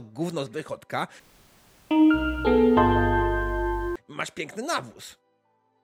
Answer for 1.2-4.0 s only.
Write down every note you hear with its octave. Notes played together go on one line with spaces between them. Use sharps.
D#4
B1 F6
B3 G#4 A4
G1 F4 D#5 A5 C6 G6